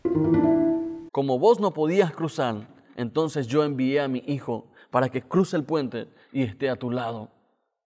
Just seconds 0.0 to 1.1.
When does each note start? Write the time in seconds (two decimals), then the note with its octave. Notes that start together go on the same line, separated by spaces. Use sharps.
0.05 F4
0.15 D#3
0.24 E3
0.34 D4
0.44 E4